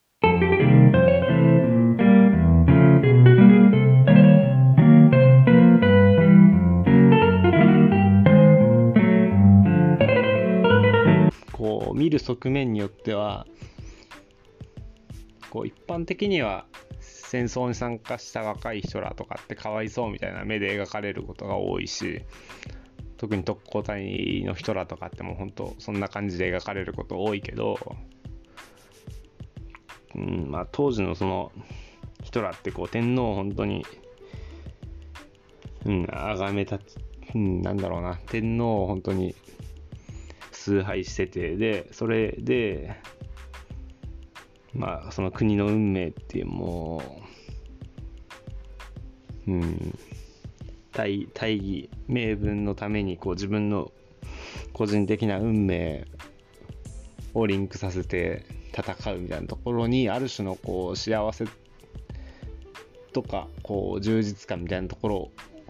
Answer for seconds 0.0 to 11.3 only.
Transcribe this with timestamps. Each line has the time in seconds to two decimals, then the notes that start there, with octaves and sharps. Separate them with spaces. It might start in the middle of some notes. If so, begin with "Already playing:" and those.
0.24 F2 A4
0.42 G4
0.52 G4
0.60 C3 D#3 G3 A#3 G#4
0.94 F2 C5
1.08 C#5
1.22 C5
1.28 C3 E3 A3
1.63 A#2
1.99 G3 A#3
2.33 E2
2.68 C#3 F3 A3
3.03 B2 G#4
3.26 F#4
3.38 G3 A#3
3.49 G#4
3.73 C3 A4
4.07 D#3 G3 A#3 C#5
4.16 C5
4.24 C#5
4.43 C3
4.78 D#3 F#3 A#3
5.12 C3 C5
5.47 F3 A#3 B4
5.82 G2 B4
6.18 E3 G3
6.52 F2
6.86 C#3 F#3 A#3
7.12 A4
7.21 F#2 A#4
7.44 F4
7.53 E4
7.56 D#3 G3 A#3 F4
7.68 F#4
7.91 G2 G4
8.26 D#3 G#3 C5
8.61 A#2
8.96 F#3 A3
9.31 G2
9.65 D3 F3
10.01 A2 C#5
10.08 C5
10.16 B4
10.23 C5
10.35 F#3 A3
10.64 A#4
10.70 G#2 B4
10.83 B4
10.93 A#4
11.05 D#3 F#3 A3